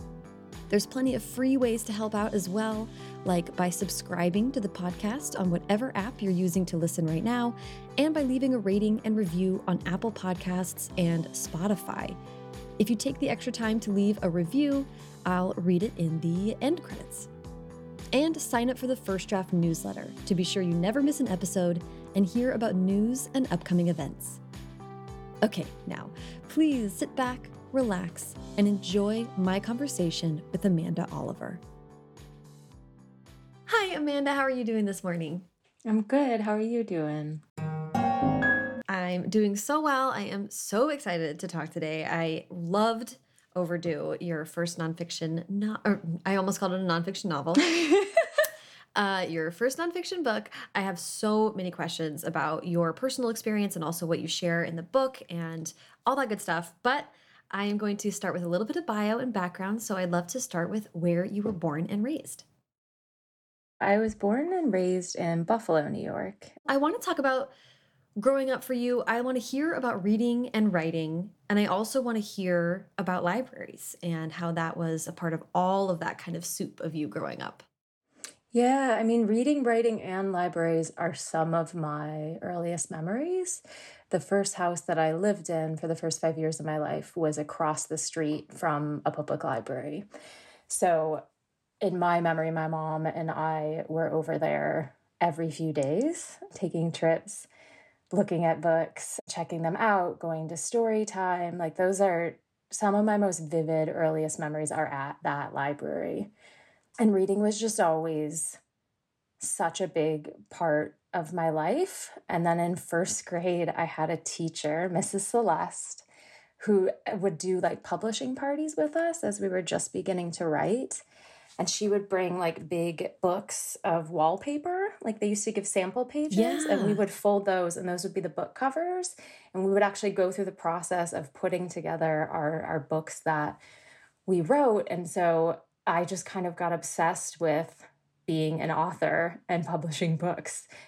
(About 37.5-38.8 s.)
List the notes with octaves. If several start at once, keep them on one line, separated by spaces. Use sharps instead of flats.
D#3
A#3 C5 C#5 G5
G#1
G#6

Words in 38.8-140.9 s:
I'm doing so well. I am so excited to talk today. I loved Overdue, your first nonfiction, not, or I almost called it a nonfiction novel. uh, your first nonfiction book. I have so many questions about your personal experience and also what you share in the book and all that good stuff. But I am going to start with a little bit of bio and background. So I'd love to start with where you were born and raised. I was born and raised in Buffalo, New York. I want to talk about growing up for you, I want to hear about reading and writing. And I also want to hear about libraries and how that was a part of all of that kind of soup of you growing up. Yeah, I mean, reading, writing, and libraries are some of my earliest memories. The first house that I lived in for the first five years of my life was across the street from a public library. So, in my memory, my mom and I were over there every few days, taking trips looking at books, checking them out, going to story time. Like those are some of my most vivid earliest memories are at that library. And reading was just always such a big part of my life. And then in first grade, I had a teacher, Mrs. Celeste, who would do like publishing parties with us as we were just beginning to write and she would bring like big books of wallpaper like they used to give sample pages yeah. and we would fold those and those would be the book covers and we would actually go through the process of putting together our, our books that we wrote and so i just kind of got obsessed with being an author and publishing books